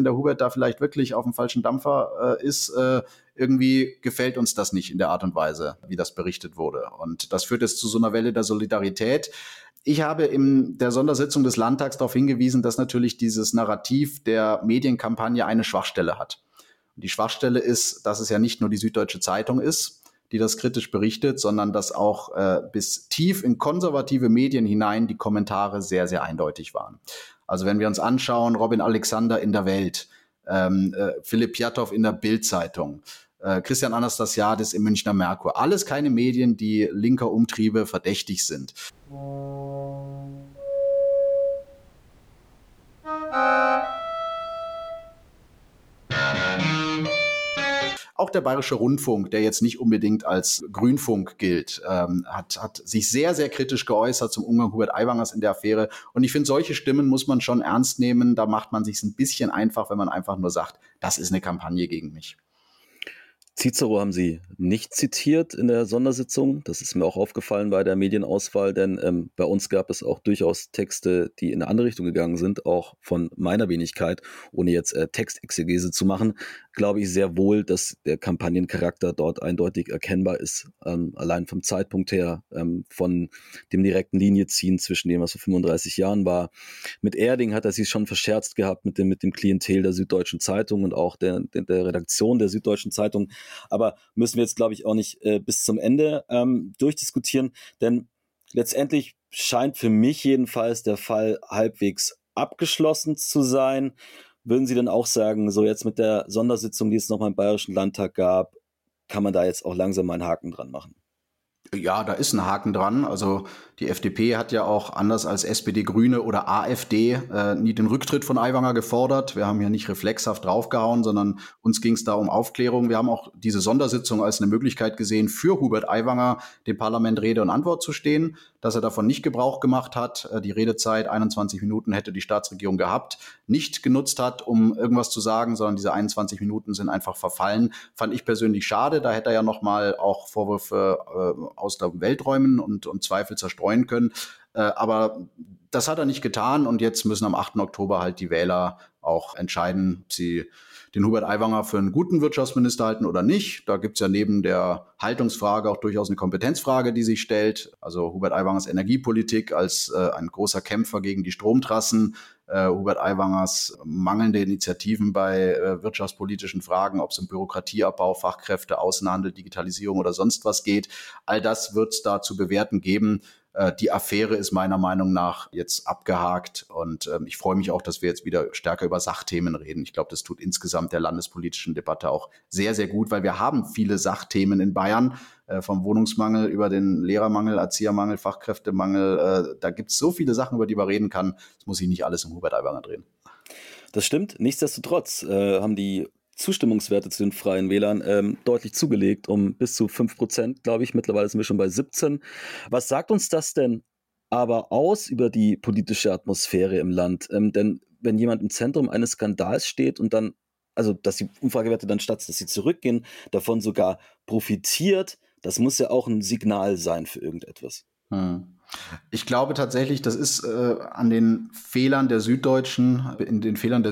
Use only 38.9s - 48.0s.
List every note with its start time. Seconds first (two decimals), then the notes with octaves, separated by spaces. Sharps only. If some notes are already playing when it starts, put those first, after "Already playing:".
39.09 C#3
40.58 C#5
43.05 D#4 D#5
43.32 C4 C#4 D#5 F#5 G5 E6
43.83 E5
46.11 C#2
46.34 F#2
46.59 D#3
47.06 D5
47.57 C#4
47.81 G4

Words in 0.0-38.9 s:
der Hubert da vielleicht wirklich auf dem falschen Dampfer äh, ist, äh, irgendwie gefällt uns das nicht in der Art und Weise, wie das berichtet wurde. Und das führt jetzt zu so einer Welle der Solidarität. Ich habe in der Sondersitzung des Landtags darauf hingewiesen, dass natürlich dieses Narrativ der Medienkampagne eine Schwachstelle hat. Die Schwachstelle ist, dass es ja nicht nur die Süddeutsche Zeitung ist, die das kritisch berichtet, sondern dass auch äh, bis tief in konservative Medien hinein die Kommentare sehr, sehr eindeutig waren. Also wenn wir uns anschauen, Robin Alexander in der Welt, ähm, äh, Philipp Piatow in der Bildzeitung, äh, Christian Anastasiadis im Münchner Merkur. Alles keine Medien, die linker Umtriebe verdächtig sind.